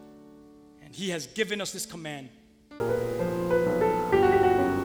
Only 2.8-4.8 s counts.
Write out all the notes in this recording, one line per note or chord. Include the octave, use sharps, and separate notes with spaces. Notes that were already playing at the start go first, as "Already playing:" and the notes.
Already playing: B1 A#2 G4 G#4 A#4
B4
F3 C5
B4
B1
A4
G1 G4
F#4
G4
F#4
F#2